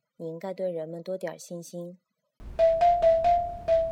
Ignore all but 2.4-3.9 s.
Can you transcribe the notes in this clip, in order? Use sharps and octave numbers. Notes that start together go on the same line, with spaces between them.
E5
F5
E5
F5
E5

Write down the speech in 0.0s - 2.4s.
：“你应该对人们多点信心。